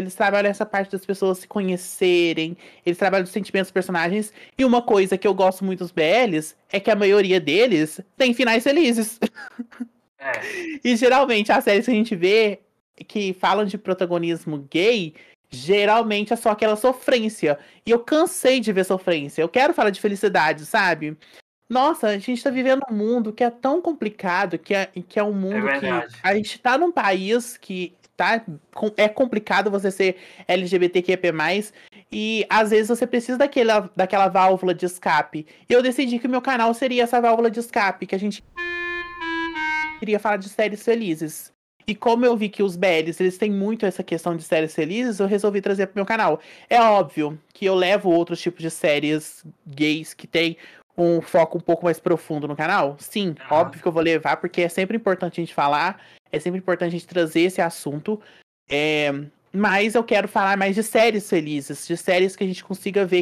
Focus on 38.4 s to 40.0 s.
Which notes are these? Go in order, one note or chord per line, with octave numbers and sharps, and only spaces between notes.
F4
E4
D#4